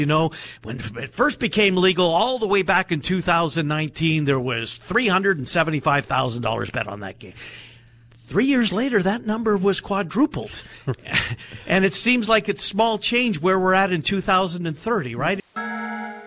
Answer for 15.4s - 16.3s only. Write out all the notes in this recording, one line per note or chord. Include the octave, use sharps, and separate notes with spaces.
G#3 A3 A#4 F5 F#5 E6 G#6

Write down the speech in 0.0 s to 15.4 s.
You know, when it first became legal, all the way back in 2019, there was three hundred and seventy-five thousand dollars bet on that game. Three years later, that number was quadrupled. and it seems like it's small change where we're at in 2030, right?